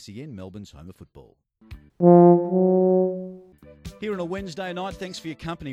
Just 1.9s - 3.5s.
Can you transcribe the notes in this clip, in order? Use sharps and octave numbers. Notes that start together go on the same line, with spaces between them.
F3
F#3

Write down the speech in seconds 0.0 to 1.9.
SEN, Melbourne's home of football.